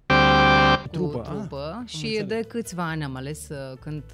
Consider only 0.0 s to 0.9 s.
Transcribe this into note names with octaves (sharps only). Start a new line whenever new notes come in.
D2 G3 C4 G5 D6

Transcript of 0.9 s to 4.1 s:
cu trupă. trupă Ah, și am de câțiva ani am ales să cânt